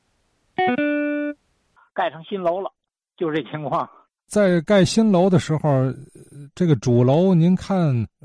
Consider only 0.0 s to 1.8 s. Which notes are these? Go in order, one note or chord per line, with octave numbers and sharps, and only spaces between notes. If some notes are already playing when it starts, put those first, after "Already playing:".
F#4
B3
D4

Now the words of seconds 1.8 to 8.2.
盖成新楼了，就这情况。在盖新楼的时候，这个主楼您看